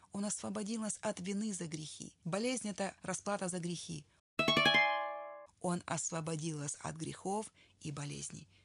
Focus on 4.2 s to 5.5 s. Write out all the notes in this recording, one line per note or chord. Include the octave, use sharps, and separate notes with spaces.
E5
C#6
D5
G#5
C6